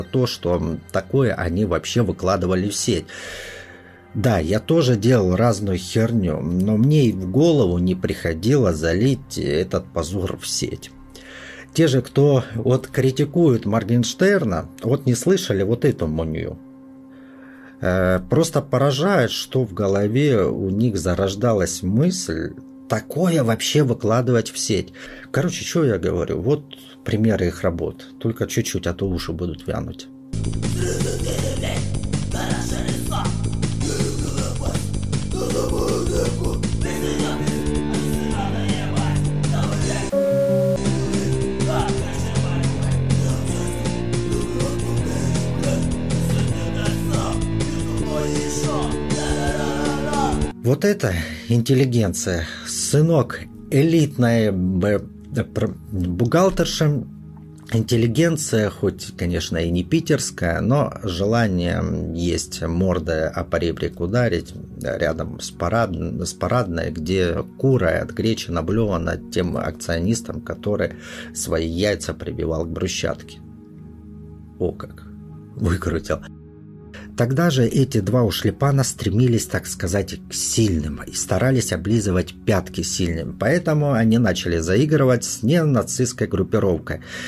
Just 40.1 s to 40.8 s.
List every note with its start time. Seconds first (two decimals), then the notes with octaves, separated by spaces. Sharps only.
40.12 G3 C#4
40.31 C3
40.49 G3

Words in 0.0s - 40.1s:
то, что такое они вообще выкладывали в сеть. Да, я тоже делал разную херню, но мне и в голову не приходило залить этот позор в сеть. Те же, кто вот критикуют Моргенштерна, вот не слышали вот эту манью. Э, просто поражает, что в голове у них зарождалась мысль такое вообще выкладывать в сеть. Короче, что я говорю? Вот примеры их работ. Только чуть-чуть, а то уши будут вянуть.